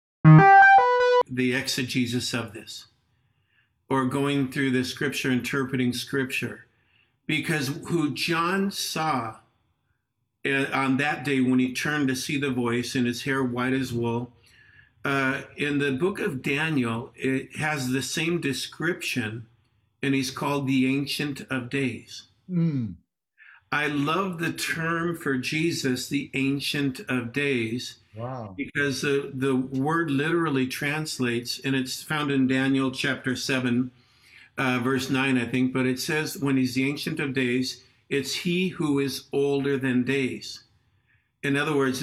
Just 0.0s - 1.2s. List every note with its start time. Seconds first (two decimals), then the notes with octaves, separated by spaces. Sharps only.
0.25 D#3
0.38 G4
0.62 G5
0.78 B4
1.00 B4